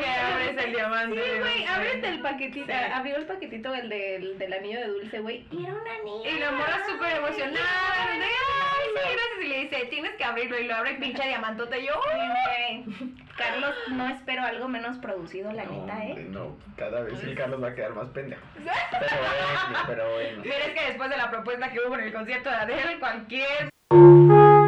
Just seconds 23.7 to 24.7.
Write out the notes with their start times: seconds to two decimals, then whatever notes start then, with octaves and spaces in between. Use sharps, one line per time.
23.91 D3 F4
24.29 G#4